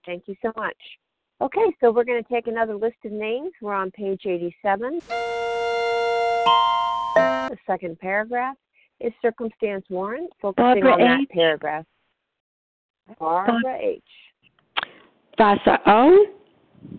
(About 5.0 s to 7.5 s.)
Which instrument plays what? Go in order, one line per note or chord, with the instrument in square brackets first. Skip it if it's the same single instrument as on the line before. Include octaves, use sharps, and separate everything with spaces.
[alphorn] A#4 [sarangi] F5
[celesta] A#5 C6 G7
[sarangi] C4 [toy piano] E5